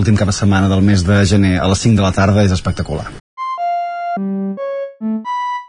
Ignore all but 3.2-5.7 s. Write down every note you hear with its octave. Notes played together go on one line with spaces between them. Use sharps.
C6
F5
G3
C#5
A3
B5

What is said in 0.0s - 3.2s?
l'últim cap de setmana del mes de gener a les 5 de la tarda és espectacular.